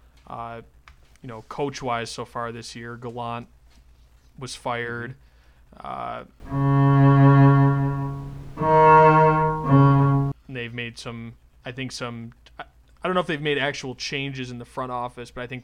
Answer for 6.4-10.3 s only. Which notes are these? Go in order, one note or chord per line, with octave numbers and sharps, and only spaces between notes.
C#3
D#3
C#3